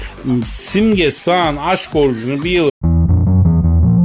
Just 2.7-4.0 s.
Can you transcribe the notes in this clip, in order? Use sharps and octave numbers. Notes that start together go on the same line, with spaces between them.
E2 E3
F2 A#2 F3
F#2 F#3
E2 E3
E2 E3
A#2 F3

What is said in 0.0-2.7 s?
Simge Sağan aşk orucunu bir yıl